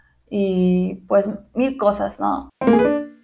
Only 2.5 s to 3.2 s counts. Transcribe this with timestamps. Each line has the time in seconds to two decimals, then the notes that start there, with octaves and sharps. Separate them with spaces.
2.61 C4
2.67 A#3
2.73 G#4
2.79 B4
2.85 D4